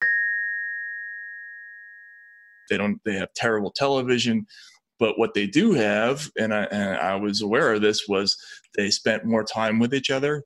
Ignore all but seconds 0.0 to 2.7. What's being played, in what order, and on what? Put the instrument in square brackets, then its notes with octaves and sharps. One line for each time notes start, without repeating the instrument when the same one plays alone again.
[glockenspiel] G#6 A#6